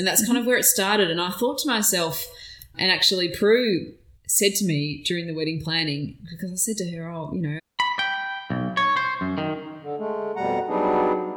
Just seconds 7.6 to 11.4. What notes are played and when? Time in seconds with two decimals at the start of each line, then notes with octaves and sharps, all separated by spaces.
7.80 B5
7.99 G5
8.50 B1
8.77 C#5
8.97 C5
9.21 F#2
9.38 D#3
9.83 D3
9.98 G#3 A3
10.36 F2 B2 G3 F#5 A#5
10.68 F#3 G3 B3 D4 D#4 G#4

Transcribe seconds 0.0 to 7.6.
And that's kind of where it started. And I thought to myself, and actually, Prue said to me during the wedding planning because I said to her, "Oh, you know,